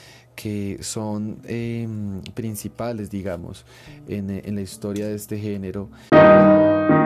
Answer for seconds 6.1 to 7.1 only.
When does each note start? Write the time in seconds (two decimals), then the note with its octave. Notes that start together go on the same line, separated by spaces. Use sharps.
6.12 G2 D#3 D#4
6.89 D#3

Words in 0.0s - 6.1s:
que son em, principales, digamos, en, en la historia de este género